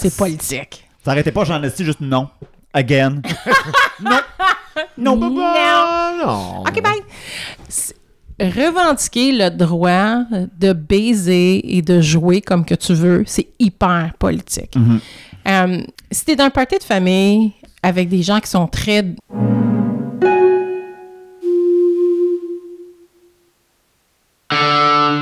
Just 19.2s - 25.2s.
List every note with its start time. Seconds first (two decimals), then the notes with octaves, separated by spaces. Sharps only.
19.31 A#2 C#3 G3 G#3 A#3 B3
20.22 F#4 G#5
21.42 F4
24.52 D3